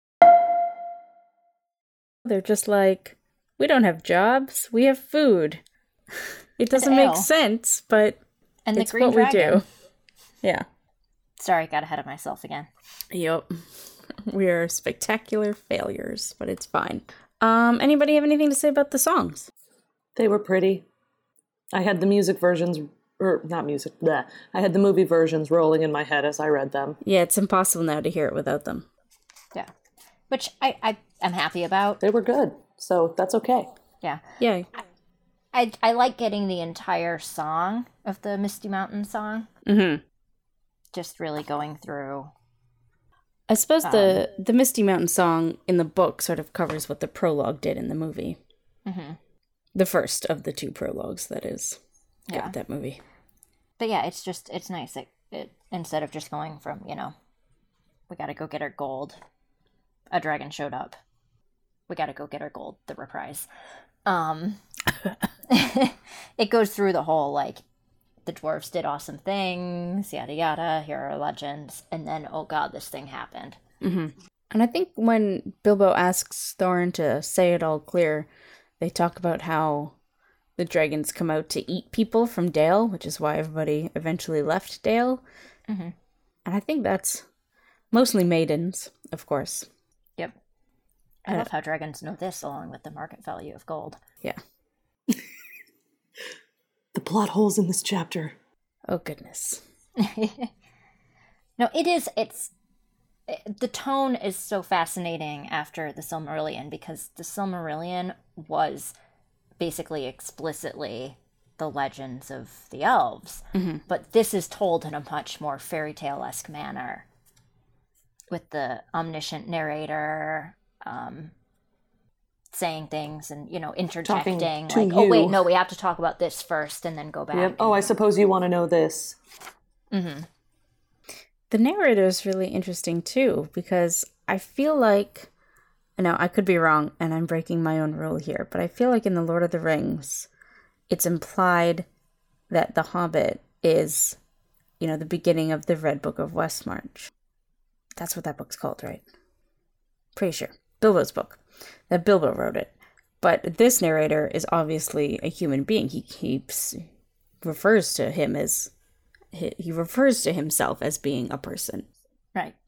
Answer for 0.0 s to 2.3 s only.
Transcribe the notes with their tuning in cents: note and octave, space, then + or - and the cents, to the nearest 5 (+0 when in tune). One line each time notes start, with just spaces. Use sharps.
F5 -10